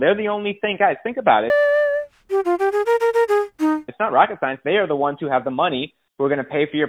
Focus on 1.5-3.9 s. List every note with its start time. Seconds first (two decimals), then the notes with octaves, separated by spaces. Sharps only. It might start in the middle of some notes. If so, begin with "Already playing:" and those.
Already playing: D5
2.31 G4
2.45 F4
2.59 G4
2.72 G#4
2.86 A#4
3.00 A#4
3.14 A#4
3.29 G#4
3.60 D#4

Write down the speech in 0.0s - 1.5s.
They're the only thing, guys, think about it.